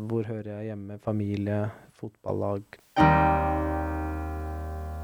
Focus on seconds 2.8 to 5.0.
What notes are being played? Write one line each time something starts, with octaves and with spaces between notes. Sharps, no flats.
D#2 G3 C4 D#4 D5 G5